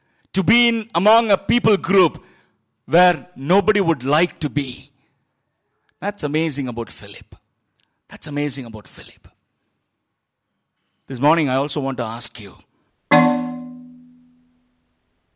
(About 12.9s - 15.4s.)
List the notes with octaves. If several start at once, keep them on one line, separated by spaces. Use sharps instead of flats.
E3 B3 D4 D5 F#5 C6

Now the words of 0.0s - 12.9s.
to be in among a people group where nobody would like to be. That's amazing about Philip. That's amazing about Philip. This morning, I also want to ask you